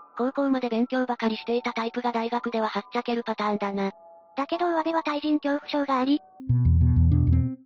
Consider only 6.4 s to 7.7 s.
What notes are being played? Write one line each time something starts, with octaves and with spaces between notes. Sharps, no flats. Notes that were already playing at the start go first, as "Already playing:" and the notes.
Already playing: C4
B2
E2
B2
E2
B2 D4
E2
C4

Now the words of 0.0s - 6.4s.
高校まで勉強ばかりしていたタイプが大学でははっちゃけるパターンだな。だけど上部は対人恐怖症があり、